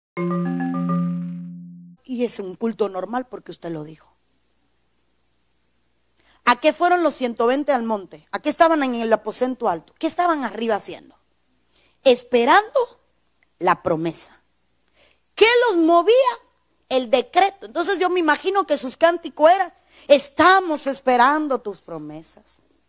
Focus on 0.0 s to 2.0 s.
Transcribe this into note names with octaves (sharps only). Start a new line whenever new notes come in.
F3 F4
F3
C4
C4
F3
F3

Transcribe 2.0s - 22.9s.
Y es un culto normal porque usted lo dijo. ¿A qué fueron los 120 al monte? ¿A qué estaban en el aposento alto? ¿Qué estaban arriba haciendo? Esperando la promesa. ¿Qué los movía? El decreto. Entonces yo me imagino que sus cánticos eran, estamos esperando tus promesas.